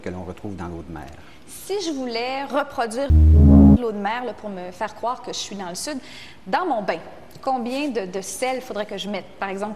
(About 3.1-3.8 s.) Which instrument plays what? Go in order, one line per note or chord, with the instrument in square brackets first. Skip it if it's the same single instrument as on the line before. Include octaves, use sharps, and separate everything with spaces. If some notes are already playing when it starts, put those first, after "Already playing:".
Already playing: [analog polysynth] D#2
C#3 G#3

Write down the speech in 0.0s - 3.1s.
que l'on retrouve dans l'eau de mer. Si je voulais reproduire